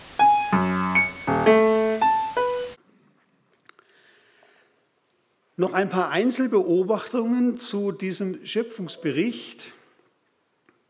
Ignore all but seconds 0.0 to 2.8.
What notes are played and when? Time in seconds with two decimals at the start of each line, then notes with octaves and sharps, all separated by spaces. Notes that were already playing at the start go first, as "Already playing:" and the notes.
0.19 G#5
0.53 F#2
0.95 C#7
1.27 D#1
1.46 A3
2.01 A5
2.37 B4